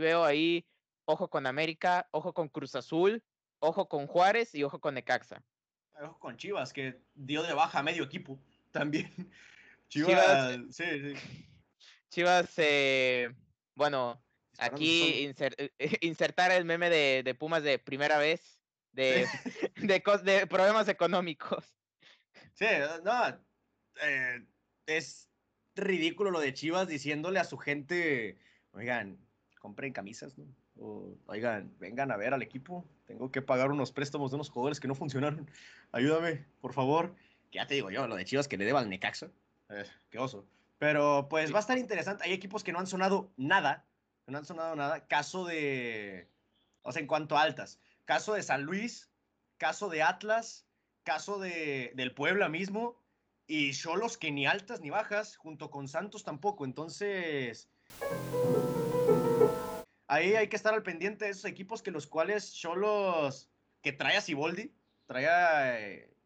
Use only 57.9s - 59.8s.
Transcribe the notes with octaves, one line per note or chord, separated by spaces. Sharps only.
C#5
F1 C5
B4
F2 D3 F#3 B3
A4
F1 A#4
B4
F2 D3 F#3 B3 A4
A#4
G1 A4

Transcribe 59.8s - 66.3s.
ahí hay que estar al pendiente de esos equipos que los cuales Cholos, que trae a Siboldi, trae